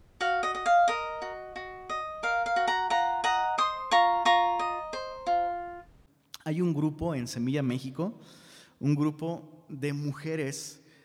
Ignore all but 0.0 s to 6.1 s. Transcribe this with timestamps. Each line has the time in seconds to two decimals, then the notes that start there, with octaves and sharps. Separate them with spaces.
0.21 F#4 F5
0.43 D#5
0.55 D#5
0.66 F5
0.88 A#4 D#5
1.22 F#4
1.56 F#4
1.90 D#5
2.23 A#4 F5
2.46 F5
2.56 F#4
2.67 F#5 A#5
2.90 F4 F#5 A#5
3.24 D#5 F#5 A#5
3.58 C5 C6 D#6
3.91 F4 A#5 C#6
4.25 F4 A#5 C#6
4.59 D#5
4.93 C5
5.27 F4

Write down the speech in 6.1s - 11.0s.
Hay un grupo en Semilla, México, un grupo de mujeres